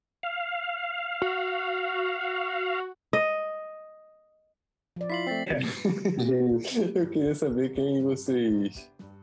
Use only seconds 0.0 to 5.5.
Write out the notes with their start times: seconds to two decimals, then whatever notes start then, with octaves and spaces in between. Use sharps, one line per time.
0.23 F5
1.22 F#4
3.13 D#5
4.96 F3 D5
5.10 E4 F4 B6 C7 F#7
5.27 A3 C4 A6 B6 C7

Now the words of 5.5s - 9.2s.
Eu queria saber quem vocês